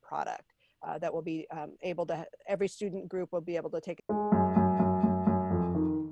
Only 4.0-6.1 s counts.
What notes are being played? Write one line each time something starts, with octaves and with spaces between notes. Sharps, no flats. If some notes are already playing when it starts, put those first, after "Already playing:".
G#3
F#2
F#2
F#2
F#2
F#2
F2
D#3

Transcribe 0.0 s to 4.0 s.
product? Uh, that will be um, able to, every student group will be able to take